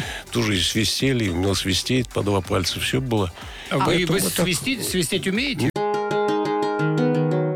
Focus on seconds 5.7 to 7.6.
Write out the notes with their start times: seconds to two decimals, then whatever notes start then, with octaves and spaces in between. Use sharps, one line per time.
5.76 G#3
5.94 A#4
6.11 G#3
6.28 D#4
6.45 G#3
6.62 A#4
6.79 D#3
6.98 B3
7.15 D#3
7.31 F#3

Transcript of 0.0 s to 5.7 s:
тоже и свистели, и умел свистеть по два пальца. Все было. А вы, Поэтому вы вот так- свистеть, свистеть умеете?